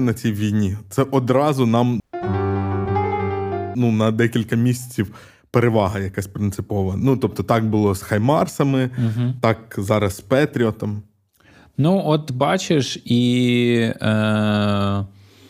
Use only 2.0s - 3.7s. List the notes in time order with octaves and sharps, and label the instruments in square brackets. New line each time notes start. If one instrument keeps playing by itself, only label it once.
[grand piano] F4
[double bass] G2 [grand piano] F#4
[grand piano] G4
G4
F#4
[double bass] G2 [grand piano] G4
[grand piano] G#4
A4
G#4
[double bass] G2 [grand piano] G4
[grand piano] G4
F4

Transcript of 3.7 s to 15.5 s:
ну, на декілька місяців перевага якась принципова. Ну, тобто, так було з Хаймарсами, угу. так зараз з Петріотом. Ну, от бачиш, і е,